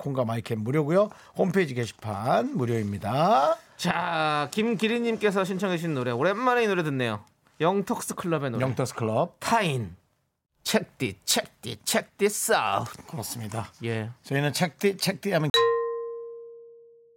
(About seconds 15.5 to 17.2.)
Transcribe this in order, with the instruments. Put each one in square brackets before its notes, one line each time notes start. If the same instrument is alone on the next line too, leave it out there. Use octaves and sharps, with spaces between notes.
[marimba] A#4 C6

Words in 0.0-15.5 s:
콩과 마이캠 무료고요. 홈페이지 게시판 무료입니다. 자, 김기리님께서 신청해 주신 노래, 오랜만에 이 노래 듣네요. 영턱스 클럽의 노래. 영터스 클럽. 타인. This, check this out. 그렇습니다. 예. 저희는 책디, 책디 하면